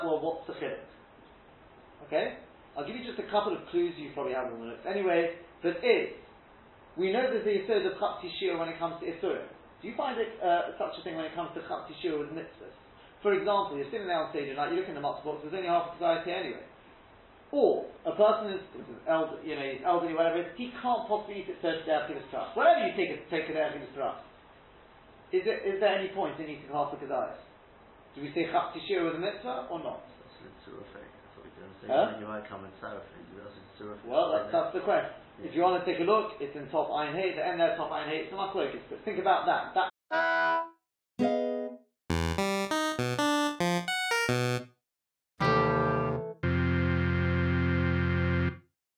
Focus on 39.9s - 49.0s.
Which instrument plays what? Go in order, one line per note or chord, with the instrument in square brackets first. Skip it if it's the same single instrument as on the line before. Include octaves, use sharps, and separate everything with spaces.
[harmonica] E4 F#5 B5
[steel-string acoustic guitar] B3 G#4 D#5 F5
[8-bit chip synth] E2
G3
D#4
B2
D4
F3
F#5
A#4
B2
[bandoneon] D#2 [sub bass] C3 [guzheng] E3 A3 [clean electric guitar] G3 G4
[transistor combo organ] F2 C3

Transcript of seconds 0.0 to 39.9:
well, what's the chiddush? Okay, I'll give you just a couple of clues. You probably have them on it anyway. But is we know there's the Yisod of Chatzi Shir when it comes to Isurim. Do you find it uh, such a thing when it comes to Chatzi Shir with mitzvahs? For example, you're sitting there on stage and like, you look in the matzah box, there's only half a society anyway. Or a person is, is elder, you know, he's elderly, whatever it is, he can't possibly eat it Thursday after his trust. Whatever you take it, take it out of his trust. Is, it, is there any point in eating half a kedayas? Do we say chap tishir with a mitzvah or not? That's a effect. That's what we're going to say. Huh? You might come in Sarafin, you also mitzvah effect. Well, that's, that's the question. If you want to take a look, it's in top Ein Hay, the end there, top Ein Hay, it's a machlokes, but think about that. That